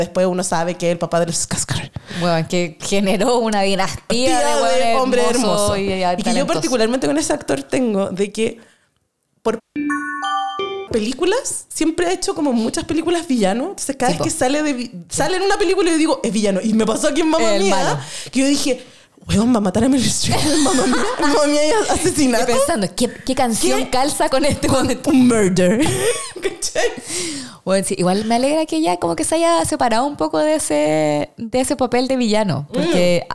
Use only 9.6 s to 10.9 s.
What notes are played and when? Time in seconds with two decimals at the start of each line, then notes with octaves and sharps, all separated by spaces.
9.76 D4
9.90 C#6 F#6 A6
10.22 G5 D6 G7
10.59 G4